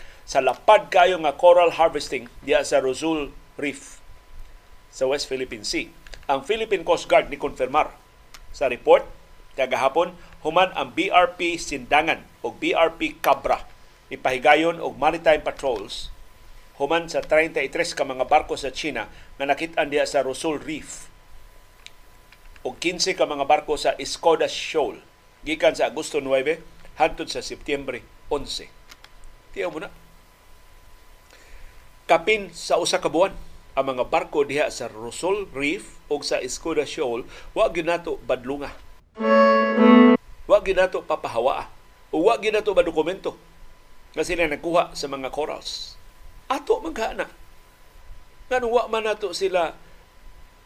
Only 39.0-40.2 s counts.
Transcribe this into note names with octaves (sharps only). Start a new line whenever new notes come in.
A3 C#5
A3 B3